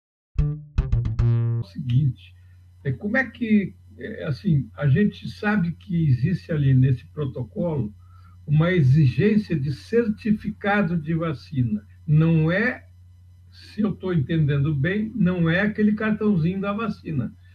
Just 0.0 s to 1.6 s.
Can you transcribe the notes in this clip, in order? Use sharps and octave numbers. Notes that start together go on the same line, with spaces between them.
D3
C3
A#2
A2
A#2